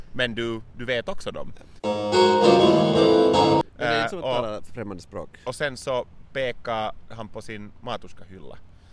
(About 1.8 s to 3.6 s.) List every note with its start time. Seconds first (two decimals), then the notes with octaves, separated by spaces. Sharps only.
1.84 G#2
2.12 F#4 G#4 A#4 C5
2.42 C#2 G2 C#3 F4 C5 D5
2.59 D#2 A2 G#3
2.94 F2 E3 D6
3.34 A1 G#2 D3 D#4 G#4